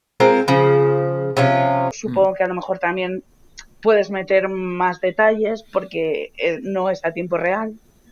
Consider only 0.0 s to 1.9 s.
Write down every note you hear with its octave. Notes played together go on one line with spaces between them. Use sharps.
G#3 C4 F4 A#4
C#3 F3
C3 F3 C#4 F4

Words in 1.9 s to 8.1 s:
Supongo que a lo mejor también puedes meter más detalles porque eh, no es a tiempo real.